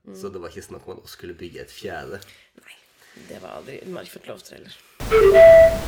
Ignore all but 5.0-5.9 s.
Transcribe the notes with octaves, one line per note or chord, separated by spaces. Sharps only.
A4
G4
E5